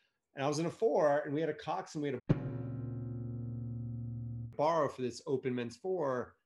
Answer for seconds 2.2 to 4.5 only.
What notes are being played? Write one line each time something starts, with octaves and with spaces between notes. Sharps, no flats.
D2 A#2 C#3 C4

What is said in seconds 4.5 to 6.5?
borrow for this open men's four.